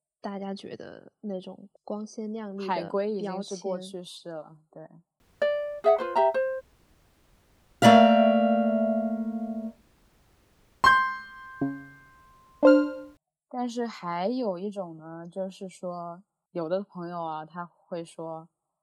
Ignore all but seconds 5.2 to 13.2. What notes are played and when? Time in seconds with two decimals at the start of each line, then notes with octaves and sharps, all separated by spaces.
5.42 D5
5.84 G#4 E5 F#5
5.98 F4 B4 C5
6.16 G4 E5 A#5
6.34 C5
7.82 A3 A#3 D5 E5 F5
10.84 C6 G6
11.61 C#3
12.63 D4 C5 F6